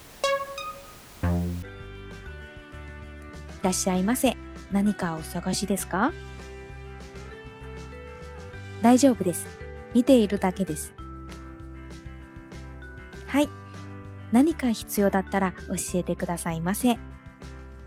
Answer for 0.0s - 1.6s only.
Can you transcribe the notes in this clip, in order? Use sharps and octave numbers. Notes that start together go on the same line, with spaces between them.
C#5
D#6
F2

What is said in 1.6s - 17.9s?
いらっしゃいませ。何かお探しですか大丈夫です。見ているだけです。はい。何か必要だったら教えてくださいませ。